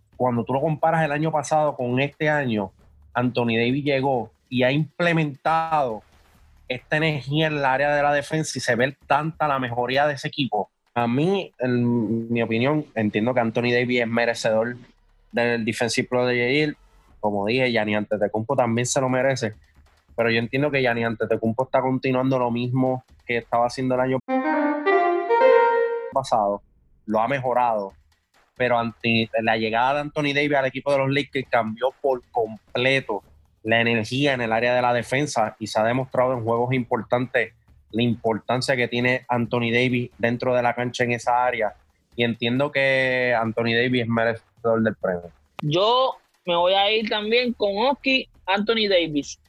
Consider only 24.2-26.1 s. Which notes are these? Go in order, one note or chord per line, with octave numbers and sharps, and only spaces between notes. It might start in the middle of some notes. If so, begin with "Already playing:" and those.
C4
D#4
D4
G4
F4
A#4
C5
A#4